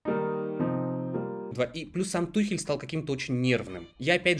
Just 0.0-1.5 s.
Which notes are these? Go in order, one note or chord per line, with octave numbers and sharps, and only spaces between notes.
D#3 G3 A#3 D#4
C3 F3 C4 D#4
G3 A#3 F4